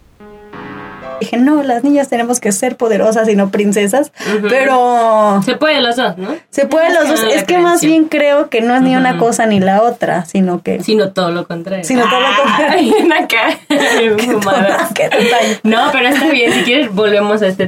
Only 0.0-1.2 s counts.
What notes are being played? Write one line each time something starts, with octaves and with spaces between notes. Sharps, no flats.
G#3
E2 G2 C#3
C5 E5 G5 C#6 D6